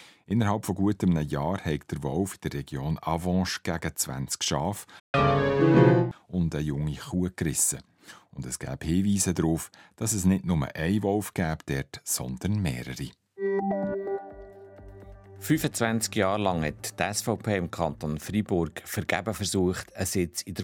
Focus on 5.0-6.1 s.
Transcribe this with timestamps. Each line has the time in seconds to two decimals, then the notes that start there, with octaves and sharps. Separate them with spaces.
5.14 G1 C#3 D6 D#7
5.59 D3 E3
5.74 B2 E3 F3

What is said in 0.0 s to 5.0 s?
Innerhalb von gut einem Jahr hat der Wolf in der Region Avanche gegen 20 Schafe